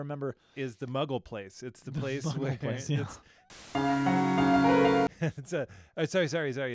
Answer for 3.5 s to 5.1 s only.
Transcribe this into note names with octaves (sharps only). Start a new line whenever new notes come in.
C#3 F5
F#3 F#5
C#3 F5
F5
A#4
A3 B4
F5